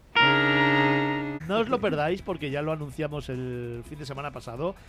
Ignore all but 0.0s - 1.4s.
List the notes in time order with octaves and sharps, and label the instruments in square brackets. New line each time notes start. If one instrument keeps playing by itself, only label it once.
[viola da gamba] C#3 D4 D#4 [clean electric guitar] A#4 [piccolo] A#5